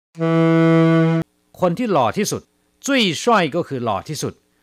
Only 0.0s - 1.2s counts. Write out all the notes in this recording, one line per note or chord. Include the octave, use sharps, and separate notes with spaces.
E3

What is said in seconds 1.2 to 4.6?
คนที่หล่อที่สุด最帅ก็คือหล่อที่สุด